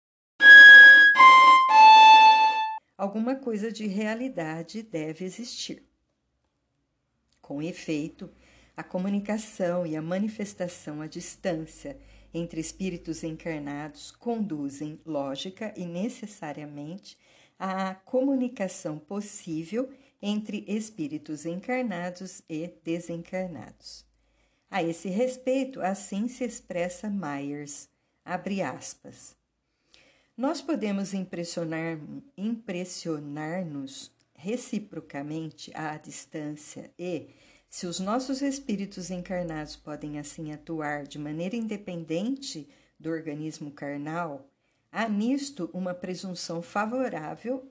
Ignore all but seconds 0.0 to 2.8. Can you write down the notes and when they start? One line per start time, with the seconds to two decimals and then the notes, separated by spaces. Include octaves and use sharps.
0.41 G#6
1.16 C6
1.71 A5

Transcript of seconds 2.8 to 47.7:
alguma coisa de realidade deve existir. Com efeito, a comunicação e a manifestação à distância entre espíritos encarnados conduzem, lógica e necessariamente, à comunicação possível entre espíritos encarnados e desencarnados. A esse respeito, assim se expressa Myers, abre aspas. Nós podemos impressionar-nos impressionar reciprocamente à distância e, se os nossos espíritos encarnados podem assim atuar de maneira independente do organismo carnal, há nisto uma presunção favorável